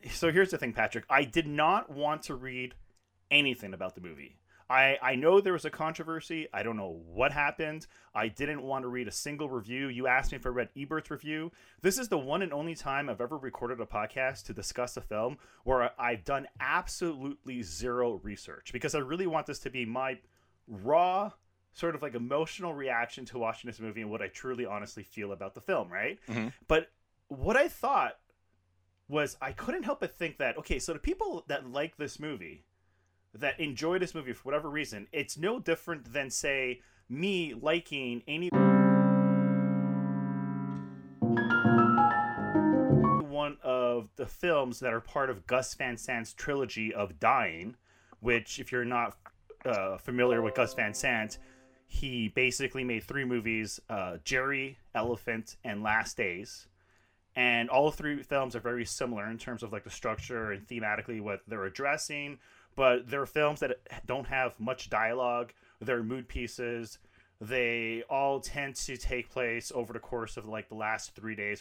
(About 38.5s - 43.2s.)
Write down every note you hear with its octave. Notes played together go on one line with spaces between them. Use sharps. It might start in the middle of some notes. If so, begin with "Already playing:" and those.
C#3 G3 C4
A#2
G#6
F6
A#2
E6
G#5
A6
G#1
D#4
C4
D2
C#6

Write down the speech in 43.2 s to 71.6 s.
one of the films that are part of Gus Van Sant's trilogy of Dying, which if you're not uh, familiar with Gus Van Sant, he basically made three movies: uh, Gerry, Elephant, and Last Days. And all three films are very similar in terms of like the structure and thematically what they're addressing. But they're films that don't have much dialogue. They're mood pieces they all tend to take place over the course of like the last three days